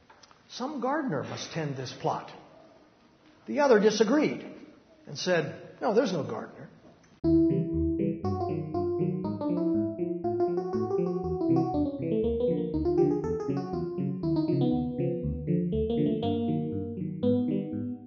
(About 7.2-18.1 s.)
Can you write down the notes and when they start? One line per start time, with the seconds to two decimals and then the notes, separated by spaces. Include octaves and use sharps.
7.24 D#2 E4
7.50 C#3 E3 G3
7.73 D#2
7.99 C#3 E3 G3
8.23 G2 F#4
8.40 F4
8.49 D#3 F#3
8.74 G2 F4
8.99 D#3 F#3
9.24 G#2 D#4
9.41 D4
9.49 F3
9.57 E4
9.74 G#2
9.99 F3
10.24 A2 F4
10.40 F4
10.48 F3
10.57 F#4
10.73 A2 F#4
10.90 G4
10.98 F3
11.06 F#4
11.23 E2 F#4
11.41 E4
11.49 C3 E3
11.56 F#4
11.74 E2 D4
11.85 C#4
11.99 C3 E3
12.11 A3
12.23 D2 A#3
12.40 B3
12.48 D3 F3
12.57 A#3
12.74 D2 D#4
12.85 F4
12.98 D3 F3 G4
13.11 G#4
13.24 E2 A4
13.40 G#4
13.48 C#3 F#3
13.57 F#4
13.73 E2 F4
13.98 C#3 F#3
14.23 D#2 E4
14.36 D#4
14.48 C#3 F3 D#4
14.61 B3
14.72 D#2
14.98 C#3 F3
15.23 D2
15.47 D3 F3
15.72 D2 A3
15.90 A#3
15.97 D3 F3
16.06 A3
16.23 G2 A#3
16.48 D#3 F#3
16.72 G2
16.97 D#3 F#3
17.23 G#2 B3
17.48 D#3 G3
17.73 G#2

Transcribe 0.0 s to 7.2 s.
Some gardener must tend this plot. The other disagreed and said, No, there's no gardener.